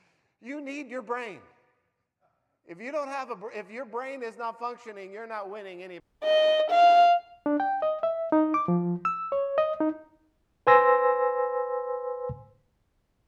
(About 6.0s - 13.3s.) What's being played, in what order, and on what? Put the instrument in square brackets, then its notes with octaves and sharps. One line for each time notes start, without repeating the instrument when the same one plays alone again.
[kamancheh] D#5
F5
[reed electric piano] D4
G5
D#5
E5
D#4
D6
F3
E6
C#5
D#5
D#4
[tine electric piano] B4 C5 G#5 C6 E6 A#6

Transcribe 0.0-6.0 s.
You need your brain. If you don't have a, if your brain is not functioning, you're not winning any